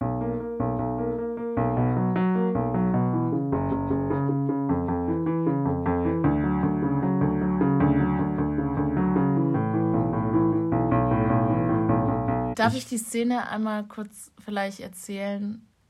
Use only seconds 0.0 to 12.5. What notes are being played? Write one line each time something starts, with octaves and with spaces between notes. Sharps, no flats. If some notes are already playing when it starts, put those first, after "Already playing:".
B1
A#3
A#3
B1
B1
A#3
A#3
A#3
B1
B2
F#3
F#3
A#3
B1
F#3
B2
E3
C#3
F#1
F#1
F#1
C#3
C#3
C#3
F2
F2
E3
E3
C#3
F2
F2
E3
D2
F#3
D2
C#3
F#3
D2
F#3
C#3
D2
F#3
D2
D2
C#3
D2
F#3
C#3
E3
A2
E3
B1
A2
E3
E3
B1
B1
A2
B1
E3
A2
B1
B1
B1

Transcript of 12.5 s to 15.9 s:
Darf ich, ich die Szene einmal kurz vielleicht erzählen,